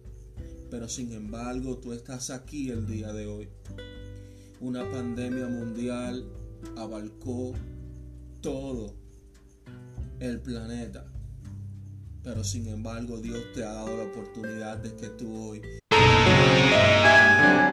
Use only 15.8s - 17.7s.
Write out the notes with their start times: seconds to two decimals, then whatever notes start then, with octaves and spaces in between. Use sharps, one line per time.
15.92 F#1 B1 G#3 D#4 A4 A#5
16.26 C#3 F#3 C4
16.72 G2 A#2 D#5 E5
17.04 G4 E5 G#5
17.39 D3 F#3 G3 C4 D4